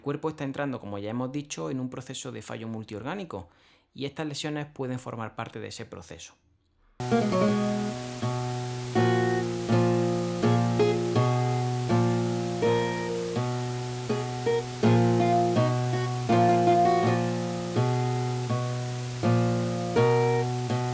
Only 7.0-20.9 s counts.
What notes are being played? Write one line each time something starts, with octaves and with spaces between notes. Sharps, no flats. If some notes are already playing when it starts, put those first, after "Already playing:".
Already playing: B2
A#3
G#3
F#3
G#3
B2
B2
A#2 F3 F#4
A#2 F3
A#2 F3 G#4
G#4
B2 G#4
A#2 F3
A#2 F3 A#4
B2
B2 G#4
A#4
A#2 F3 G#4
F4
B2 D#4
F#4
A#2 F3 F4
F4
F4
F#4
A#2 F3
B2 G#4
B2
A#2 F3
B2 A#4
B2